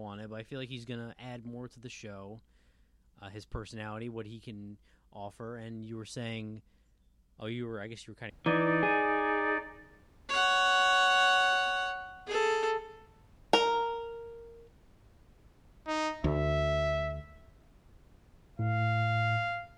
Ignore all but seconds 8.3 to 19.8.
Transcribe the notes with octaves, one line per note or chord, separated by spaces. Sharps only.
E3 D#4 D5
G#4
C#5 F#5
G#4 A4
A#4
D#4
D2 E5
A2 F5